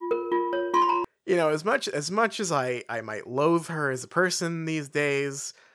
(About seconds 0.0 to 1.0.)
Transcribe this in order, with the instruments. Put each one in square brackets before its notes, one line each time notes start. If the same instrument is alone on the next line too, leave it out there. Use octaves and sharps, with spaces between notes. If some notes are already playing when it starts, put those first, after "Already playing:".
Already playing: [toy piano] F4
A#4
F4
C#5
F4 C6
B5
A#5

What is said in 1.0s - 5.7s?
You know, as much as much as I I might loathe her as a person these days,